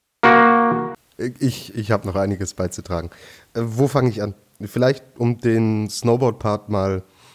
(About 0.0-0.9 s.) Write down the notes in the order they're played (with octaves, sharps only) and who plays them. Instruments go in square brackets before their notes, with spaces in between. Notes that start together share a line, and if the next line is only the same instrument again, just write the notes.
[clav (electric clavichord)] A#3 F#4